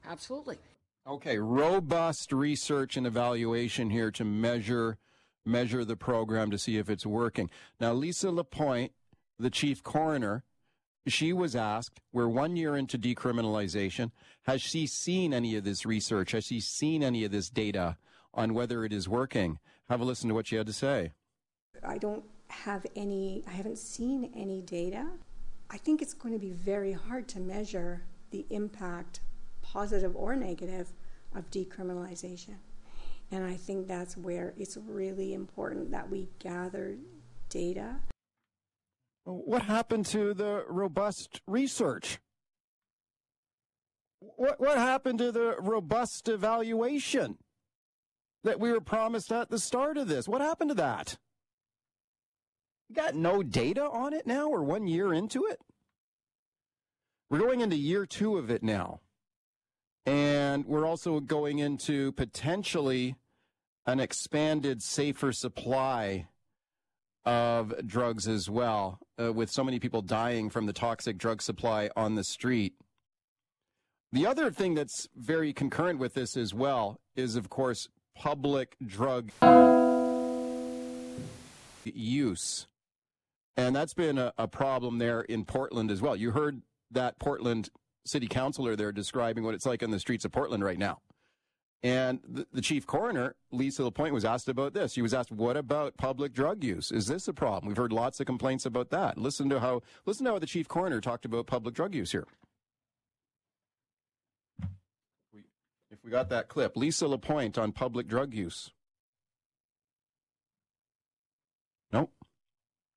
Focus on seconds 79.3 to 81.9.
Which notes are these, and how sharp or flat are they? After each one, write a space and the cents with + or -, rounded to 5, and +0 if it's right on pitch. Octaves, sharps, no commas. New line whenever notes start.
B3 +30 E4 +0 F5 +0